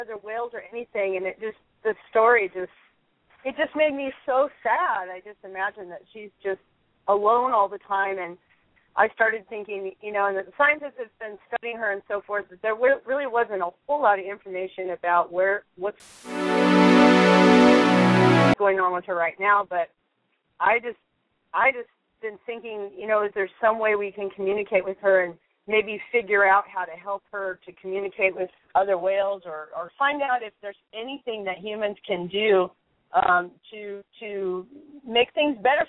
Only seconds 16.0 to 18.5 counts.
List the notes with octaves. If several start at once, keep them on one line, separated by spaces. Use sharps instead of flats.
F#3 B3 D4 A4
B2 F#3 C#4 E4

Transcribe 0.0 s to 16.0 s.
other whales or anything, and it just the story just it just made me so sad. I just imagine that she's just alone all the time, and I started thinking, you know, and the scientists have been studying her and so forth. That there really wasn't a whole lot of information about where what's